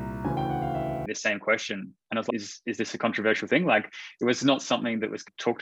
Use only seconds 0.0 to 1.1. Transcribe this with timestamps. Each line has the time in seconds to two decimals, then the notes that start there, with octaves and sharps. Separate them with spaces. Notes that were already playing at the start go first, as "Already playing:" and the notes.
Already playing: C2 A#2 A#5
0.24 D2 C#3 E3 G#5
0.37 G5
0.49 F#5
0.62 F5
0.74 E5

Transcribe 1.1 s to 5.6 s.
the same question. And I was like, is, is this a controversial thing? Like it was not something that was talked